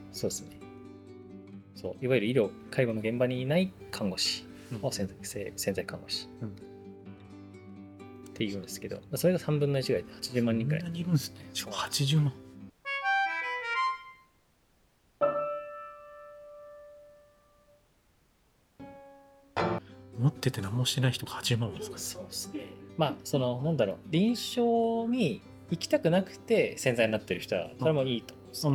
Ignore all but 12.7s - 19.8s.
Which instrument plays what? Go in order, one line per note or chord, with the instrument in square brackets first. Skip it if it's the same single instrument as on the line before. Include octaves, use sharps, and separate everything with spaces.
[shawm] C#5
G5
E4
B4
A#4
C6
[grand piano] D5 E6
[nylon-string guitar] C#4
[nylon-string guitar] A2 F3 [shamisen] F#3 A3 D5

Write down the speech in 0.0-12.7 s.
そうですね。そう、いわゆる医療、介護の現場にいない看護師を潜在せ潜在看護師、うん。っ ていうんですけど、まあそれが3分の1ぐらいで80万人くらこんないにいるんですね。しかも80万